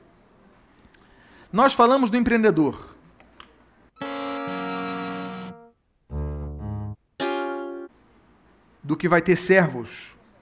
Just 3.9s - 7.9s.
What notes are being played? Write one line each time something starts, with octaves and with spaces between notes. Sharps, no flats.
A#3 C#4 A4 C5 D6 E6
E2 F#3
D2
G#2
C#4 F4 G4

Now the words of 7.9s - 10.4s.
do que vai ter servos,